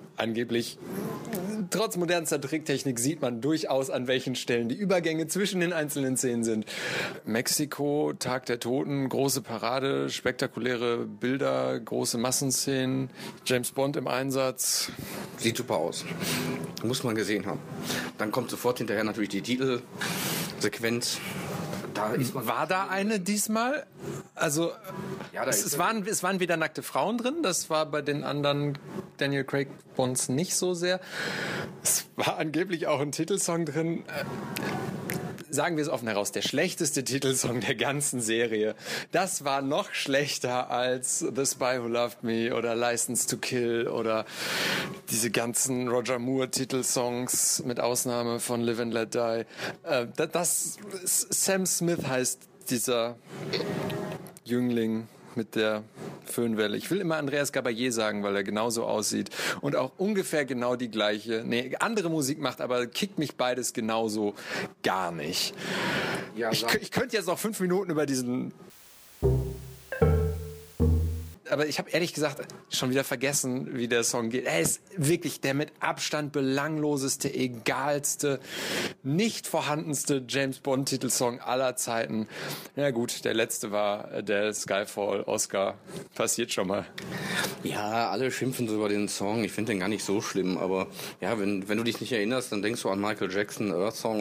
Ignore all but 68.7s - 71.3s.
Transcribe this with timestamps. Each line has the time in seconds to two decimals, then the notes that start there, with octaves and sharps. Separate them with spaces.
69.23 C2 C3 E3
69.92 C5
70.01 E2 D#3 A4
70.80 E2 D#3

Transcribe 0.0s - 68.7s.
Angeblich trotz modernster Tricktechnik sieht man durchaus, an welchen Stellen die Übergänge zwischen den einzelnen Szenen sind. Mexiko, Tag der Toten, große Parade, spektakuläre Bilder, große Massenszenen, James Bond im Einsatz. Sieht super aus. Muss man gesehen haben. Dann kommt sofort hinterher natürlich die Titelsequenz. Da War da eine diesmal? Also ja, es, es, waren, es waren wieder nackte Frauen drin. Das war bei den anderen Daniel Craig Bonds nicht so sehr. Es war angeblich auch ein Titelsong drin. Äh, sagen wir es offen heraus, der schlechteste Titelsong der ganzen Serie. Das war noch schlechter als The Spy Who Loved Me oder License to Kill oder diese ganzen Roger Moore Titelsongs mit Ausnahme von Live and Let Die. Äh, das, Sam Smith heißt dieser Jüngling mit der Föhnwelle. Ich will immer Andreas Gabayé sagen, weil er genauso aussieht und auch ungefähr genau die gleiche, nee, andere Musik macht, aber kickt mich beides genauso gar nicht. Ja, ich, ich könnte jetzt noch fünf Minuten über diesen,